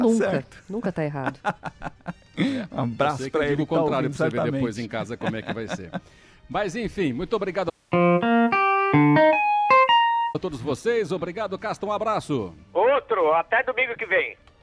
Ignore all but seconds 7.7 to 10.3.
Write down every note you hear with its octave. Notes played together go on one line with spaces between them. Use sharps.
F3
A#3
G4
D3
D#4
G#5
C5
A#5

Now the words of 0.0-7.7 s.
nunca, certo. Nunca tá errado. é, um abraço pra ele. o tá contrário tá pra você ver depois em casa como é que vai ser. Mas enfim, muito obrigado